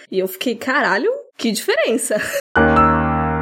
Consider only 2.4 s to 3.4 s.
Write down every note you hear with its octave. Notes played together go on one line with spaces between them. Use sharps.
D#2 D#3 A#3 C#4 F#6
E6